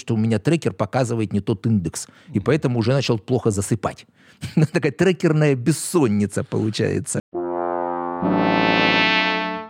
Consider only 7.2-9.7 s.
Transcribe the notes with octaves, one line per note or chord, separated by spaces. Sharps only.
F2 F4
A1 F#3 A3 D4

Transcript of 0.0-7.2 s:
что у меня трекер показывает не тот индекс, и поэтому уже начал плохо засыпать. Такая трекерная бессонница получается.